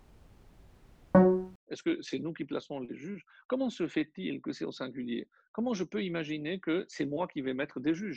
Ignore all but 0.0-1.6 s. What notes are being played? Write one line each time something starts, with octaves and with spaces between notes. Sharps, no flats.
F#3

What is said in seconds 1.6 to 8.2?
Est-ce que c'est nous qui plaçons les juges? Comment se fait-il que c'est au singulier? Comment je peux imaginer que c'est moi qui vais mettre des juges?